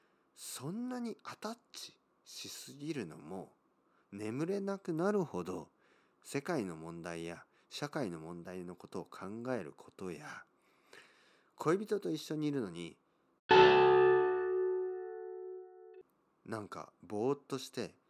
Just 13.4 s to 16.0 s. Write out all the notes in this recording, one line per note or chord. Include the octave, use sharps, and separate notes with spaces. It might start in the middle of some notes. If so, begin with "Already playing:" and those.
F#4 A4 A5